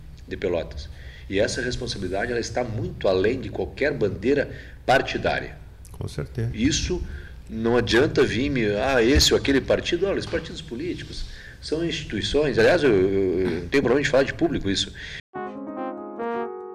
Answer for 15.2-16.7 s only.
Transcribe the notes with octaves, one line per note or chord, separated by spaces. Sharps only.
G#3 F#4
C4
C#4
D#4
C4 F4
G#4
A#3 A#4
F#4
G#4